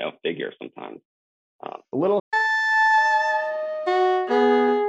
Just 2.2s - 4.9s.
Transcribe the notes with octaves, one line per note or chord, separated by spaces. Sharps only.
A5
D#5
F#4
B3 G#4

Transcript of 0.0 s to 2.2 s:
know figure sometimes. Um, a little